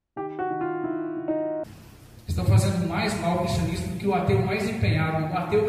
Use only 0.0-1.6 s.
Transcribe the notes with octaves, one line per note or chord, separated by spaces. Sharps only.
D#3 G4
F#4
D#3
F4
D#3 E4
D#3
D#4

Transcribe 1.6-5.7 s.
Estão fazendo mais mal ao cristianismo do que o ateu mais empenhado, o ateu que